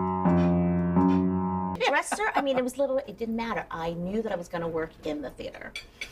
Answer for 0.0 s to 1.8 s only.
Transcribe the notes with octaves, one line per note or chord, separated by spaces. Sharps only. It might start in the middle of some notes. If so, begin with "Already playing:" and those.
Already playing: F#2
F2
F#2